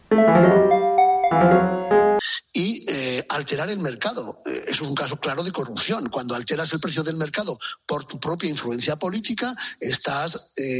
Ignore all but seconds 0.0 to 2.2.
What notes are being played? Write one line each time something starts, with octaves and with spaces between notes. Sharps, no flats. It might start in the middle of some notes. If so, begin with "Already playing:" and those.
A3
E5
E3
F3
F#3 D#5
G3
F5
F#5
F5
E3
F3
F#3
G#3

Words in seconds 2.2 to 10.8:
y eh, alterar el mercado. Eh, es un caso claro de corrupción. Cuando alteras el precio del mercado por tu propia influencia política, estás